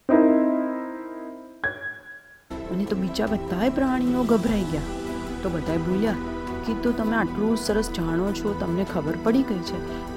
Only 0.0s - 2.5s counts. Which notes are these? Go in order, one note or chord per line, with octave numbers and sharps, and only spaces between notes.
C4 D#4 E4 A#4
G#6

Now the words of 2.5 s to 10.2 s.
અને તો બીજા બધાય પ્રાણીઓ ગભરાઈ ગયા. તો બધાએ ભૂલ્યા કે તો તમે આટલું સરસ જાણો છો, તમને ખબર પડી ગઈ છે.